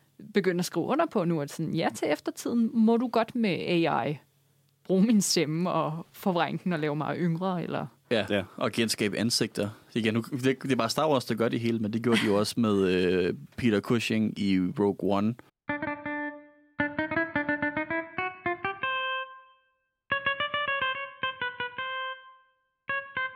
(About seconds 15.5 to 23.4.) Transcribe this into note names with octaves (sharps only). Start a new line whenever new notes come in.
D4
D#4
D4
D4
D4
D#4
D#4
E4
D4
D4
D4
D#4
E4
F#4
F4
G4
C5
C#5
C#5
D5
D5
C#5
C5
C#5
C5
B4
B4
C5
C#5
C5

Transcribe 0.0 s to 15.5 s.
begynde at skrive under på nu, at sådan, ja, til eftertiden må du godt med AI bruge min stemme og forvrænge den og lave mig yngre, eller... Ja, Ja. og genskabe ansigter. Igen, nu, det, det er bare Star Wars, der gør det hele, men det gjorde de jo også med øh, Peter Cushing i Rogue One.